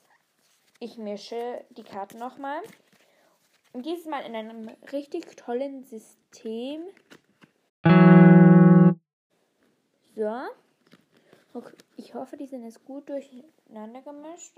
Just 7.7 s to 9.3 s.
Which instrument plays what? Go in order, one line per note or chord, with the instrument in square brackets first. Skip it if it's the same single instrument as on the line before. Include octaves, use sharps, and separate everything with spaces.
[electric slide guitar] E3 F#3